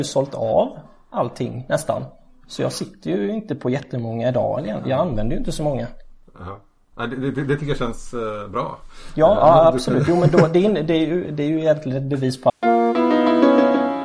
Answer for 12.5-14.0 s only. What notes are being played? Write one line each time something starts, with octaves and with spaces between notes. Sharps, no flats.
A#3 F4
B3 E4
D#4
E4
C#4
C#4
C#4